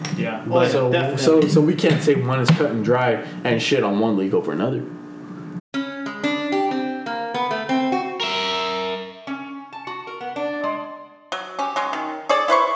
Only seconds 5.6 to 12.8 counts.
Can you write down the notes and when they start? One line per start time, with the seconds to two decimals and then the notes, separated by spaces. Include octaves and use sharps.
5.74 C#4
6.06 G#3
6.24 D4
6.52 G4
6.71 C4
7.06 A#3
7.34 B3
7.51 A3
7.69 C4
7.92 F#4
8.21 A#4 E5
9.27 C#4
9.73 A5
9.87 F#4
10.07 A#4
10.21 B3
10.36 D4
10.63 G#3
11.32 F#3
11.59 C#4 G4
11.76 F#3 G#3 C#4
11.93 D#3
12.29 G#4 A4 C#5 D5
12.48 E4 B4 C5 C#6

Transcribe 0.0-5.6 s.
Yeah. Yeah, so, definitely. so so we can't say one is cut and dry and shit on one league over another.